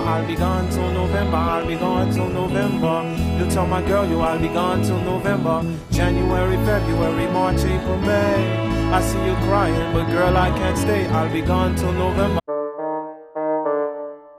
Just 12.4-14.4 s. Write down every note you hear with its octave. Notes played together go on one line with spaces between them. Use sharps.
D3
D#3
D#3
D3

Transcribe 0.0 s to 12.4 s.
I'll be gone till November. I'll be gone till November. You tell my girl you I'll be gone till November. January, February, March, April, May. I see you crying, but girl I can't stay. I'll be gone till November.